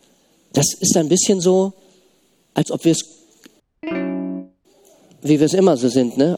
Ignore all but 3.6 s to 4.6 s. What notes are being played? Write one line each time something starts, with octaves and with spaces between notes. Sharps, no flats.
F#3 C#4 D#4 E4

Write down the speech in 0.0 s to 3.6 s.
das ist ein bisschen so, als ob wir es,